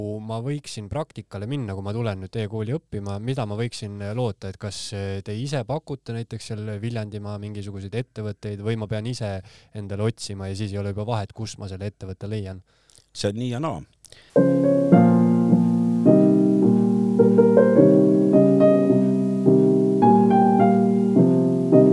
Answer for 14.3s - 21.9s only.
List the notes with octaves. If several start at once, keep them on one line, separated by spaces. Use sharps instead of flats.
C#3 F3 C5
C#5
A#2 F3 F5
A#2 F3
C3 D#3 G3 D#5
A#2 G3
A#2 G3 A#4
A#4
C5
C3 D#3 G3 C#5
C#3 G3 D#5
D#5
C3 G3
C3 D#3 G3
A#2 G3 G#5
G5
A#2 G3 F5
C3 F3
C3 D#3 G3 D#5